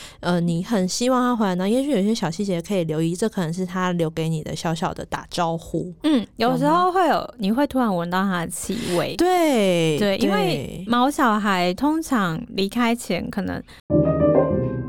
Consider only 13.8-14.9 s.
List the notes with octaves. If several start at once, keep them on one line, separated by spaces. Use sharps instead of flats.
D#2 C#3 E3 D5
D#5
D#2 D#3 D5
C5
C2 B2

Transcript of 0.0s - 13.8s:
呃你很希望他回来呢，也许有些小细节可以留意，这可能是他留给你的小小的打招呼。嗯，有时候会有，你会突然闻到他的气味。对对，因为毛小孩通常离开前，可能